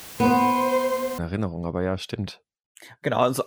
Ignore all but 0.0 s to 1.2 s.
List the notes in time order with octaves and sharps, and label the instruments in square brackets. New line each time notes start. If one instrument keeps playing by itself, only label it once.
[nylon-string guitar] B3 [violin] C5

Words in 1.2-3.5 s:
Erinnerung, aber ja, stimmt. Genau, also